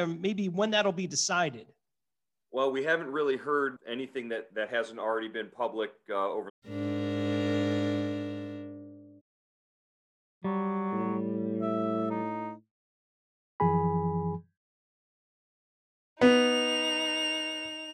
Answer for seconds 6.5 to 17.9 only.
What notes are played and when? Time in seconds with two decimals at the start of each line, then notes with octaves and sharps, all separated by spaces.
6.68 G#2 D4 A#4
10.44 F#3 G3
10.93 A2
11.62 E5
12.10 D#4
13.60 F#2 E3 F3 G#4 G#5 B5
16.21 B3 D#4 F7